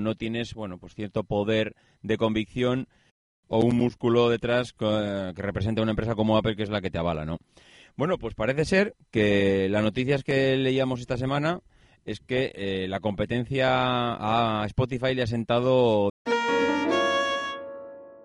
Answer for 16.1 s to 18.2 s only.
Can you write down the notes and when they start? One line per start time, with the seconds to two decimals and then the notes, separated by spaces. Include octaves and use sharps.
16.27 A#3 A#4
16.48 C#4
16.59 C#4
16.68 D4
16.85 E4
16.90 F4 C#5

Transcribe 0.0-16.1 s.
no tienes, bueno, pues cierto poder de convicción o un músculo detrás que, que representa una empresa como Apple que es la que te avala, ¿no? Bueno, pues parece ser que las noticias que leíamos esta semana es que eh, la competencia a Spotify le ha sentado